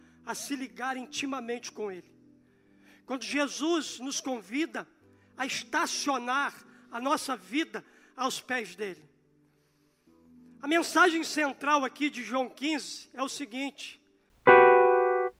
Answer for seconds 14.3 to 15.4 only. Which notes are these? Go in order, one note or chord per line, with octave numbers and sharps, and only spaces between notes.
F#4 G4 B4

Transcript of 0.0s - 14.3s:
a se ligar intimamente com Ele? Quando Jesus nos convida a estacionar a nossa vida aos pés dele. A mensagem central aqui de João 15 é o seguinte: